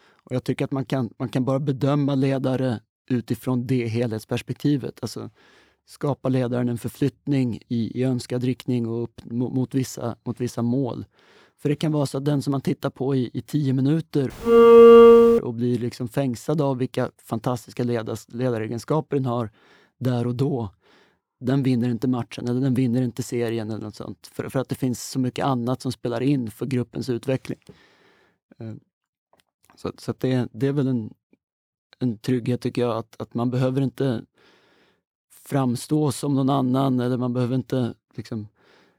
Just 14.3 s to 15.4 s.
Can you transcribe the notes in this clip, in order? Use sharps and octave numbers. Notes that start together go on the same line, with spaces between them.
A#3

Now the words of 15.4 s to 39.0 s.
och blir liksom fängslad av vilka fantastiska ledars, ledaregenskaper den har där och då, den vinner inte matchen eller den vinner inte serien eller något sånt. För, för att det finns så mycket annat som spelar in för gruppens utveckling. Eh, så, så det, det är väl en, en trygghet tycker jag, att, att man behöver inte framstå som någon annan eller man behöver inte liksom,